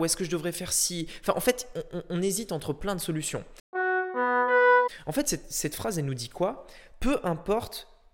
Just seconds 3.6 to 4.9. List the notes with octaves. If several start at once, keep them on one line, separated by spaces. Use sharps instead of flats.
F#4
B3
B4